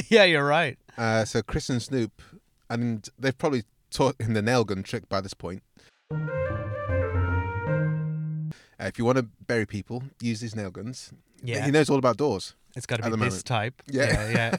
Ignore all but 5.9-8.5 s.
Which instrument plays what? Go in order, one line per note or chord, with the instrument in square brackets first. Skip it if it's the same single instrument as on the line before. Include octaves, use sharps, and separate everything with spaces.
[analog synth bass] D#3 [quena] A#4
[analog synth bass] D3 [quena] C5
[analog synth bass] F#2
[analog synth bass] A2 [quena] D5
[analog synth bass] G2
[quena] C5
D5
[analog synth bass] F#2 [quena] C5
[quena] A4
[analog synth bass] F#2 [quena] A#4
[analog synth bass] F#2
G2
A2
[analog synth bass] D#3 [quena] C5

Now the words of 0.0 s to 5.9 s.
yeah, you're right. Uh, so Chris and Snoop, and they've probably taught him the nail gun trick by this point.